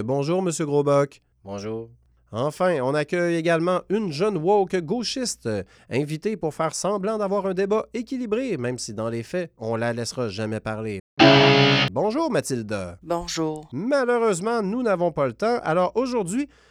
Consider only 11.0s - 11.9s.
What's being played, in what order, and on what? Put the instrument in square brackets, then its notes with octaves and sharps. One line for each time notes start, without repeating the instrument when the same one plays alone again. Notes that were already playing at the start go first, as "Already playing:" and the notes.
[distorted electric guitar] C2 [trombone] C#3 [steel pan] C#4 E4 G5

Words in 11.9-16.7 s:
Bonjour, Mathilda. Bonjour. Malheureusement, nous n'avons pas le temps, alors aujourd'hui,